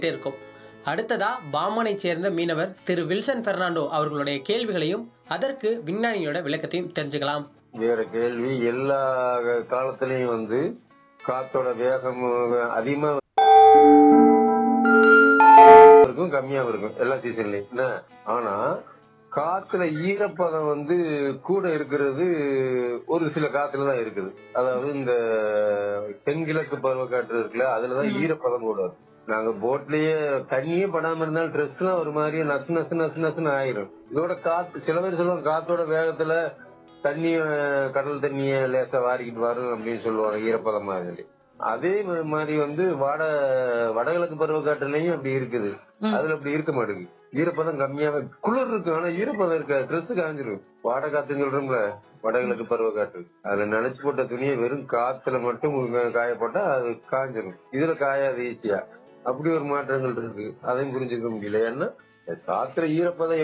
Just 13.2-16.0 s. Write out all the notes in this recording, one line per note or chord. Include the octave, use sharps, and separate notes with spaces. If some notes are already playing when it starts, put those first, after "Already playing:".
A4 G5
A4
D4
A4
A#3
A#3
A#3
C#4
A4 F6
C#4 F6
C#4
C#4 A5
A4 F5
C#4